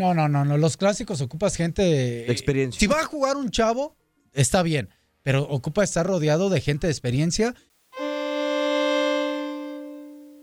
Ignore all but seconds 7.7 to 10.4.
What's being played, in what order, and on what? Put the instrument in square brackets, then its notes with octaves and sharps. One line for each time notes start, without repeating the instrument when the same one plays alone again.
[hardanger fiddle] D4 C5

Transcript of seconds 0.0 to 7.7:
No, no, no, no. Los clásicos ocupas gente. De experiencia. Si va a jugar un chavo, está bien. Pero ocupa estar rodeado de gente de experiencia